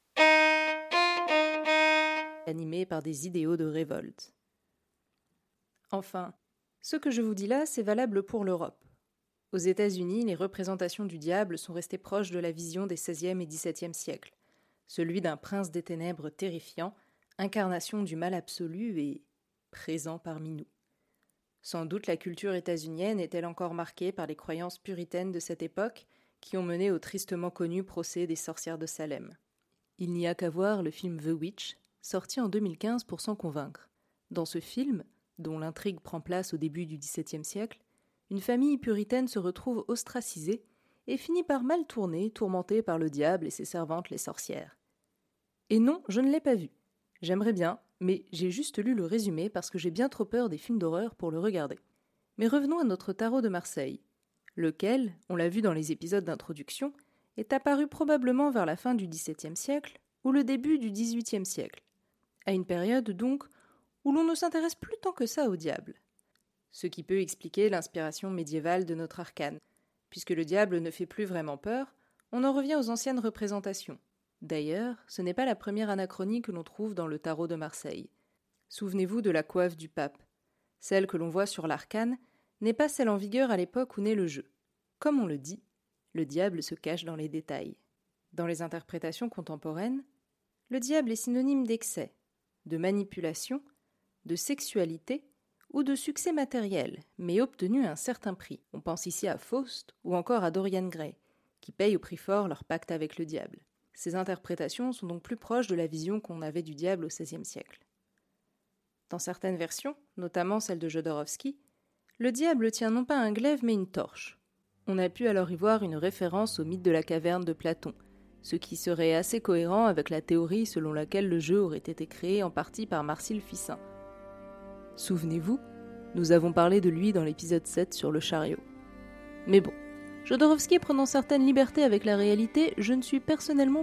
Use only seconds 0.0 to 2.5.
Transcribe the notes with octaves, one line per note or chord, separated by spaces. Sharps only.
D#4
F4
D#4
D#4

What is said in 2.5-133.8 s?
animé par des idéaux de révolte. Enfin, ce que je vous dis là, c'est valable pour l'Europe. Aux États-Unis, les représentations du diable sont restées proches de la vision des XVIe et XVIIe siècles, celui d'un prince des ténèbres terrifiant, incarnation du mal absolu et présent parmi nous. Sans doute la culture états-unienne est-elle encore marquée par les croyances puritaines de cette époque qui ont mené au tristement connu procès des sorcières de Salem. Il n'y a qu'à voir le film The Witch, sorti en 2015 pour s'en convaincre. Dans ce film, dont l'intrigue prend place au début du XVIIe siècle, une famille puritaine se retrouve ostracisée et finit par mal tourner, tourmentée par le diable et ses servantes les sorcières. Et non, je ne l'ai pas vu. J'aimerais bien, mais j'ai juste lu le résumé parce que j'ai bien trop peur des films d'horreur pour le regarder. Mais revenons à notre tarot de Marseille, lequel, on l'a vu dans les épisodes d'introduction, est apparu probablement vers la fin du XVIIe siècle ou le début du XVIIIe siècle, à une période donc où l'on ne s'intéresse plus tant que ça au diable. Ce qui peut expliquer l'inspiration médiévale de notre arcane. Puisque le diable ne fait plus vraiment peur, on en revient aux anciennes représentations. D'ailleurs, ce n'est pas la première anachronie que l'on trouve dans le tarot de Marseille. Souvenez-vous de la coiffe du pape. Celle que l'on voit sur l'arcane n'est pas celle en vigueur à l'époque où naît le jeu. Comme on le dit, le diable se cache dans les détails. Dans les interprétations contemporaines, le diable est synonyme d'excès, de manipulation de sexualité ou de succès matériel, mais obtenu à un certain prix. On pense ici à Faust ou encore à Dorian Gray, qui payent au prix fort leur pacte avec le diable. Ces interprétations sont donc plus proches de la vision qu'on avait du diable au XVIe siècle. Dans certaines versions, notamment celle de Jodorowsky, le diable tient non pas un glaive mais une torche. On a pu alors y voir une référence au mythe de la caverne de Platon, ce qui serait assez cohérent avec la théorie selon laquelle le jeu aurait été créé en partie par Marcille Fissin. Souvenez-vous, nous avons parlé de lui dans l'épisode 7 sur le chariot. Mais bon, Jodorowsky prenant certaines libertés avec la réalité, je ne suis personnellement